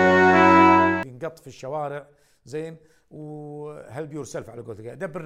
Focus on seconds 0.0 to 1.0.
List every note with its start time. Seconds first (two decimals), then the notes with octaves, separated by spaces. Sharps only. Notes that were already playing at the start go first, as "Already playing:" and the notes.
Already playing: F#2 F#3 F#4
0.33 E4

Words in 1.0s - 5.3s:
ينقط في الشوارع. زين. و help yourself على قولتك؟ دبر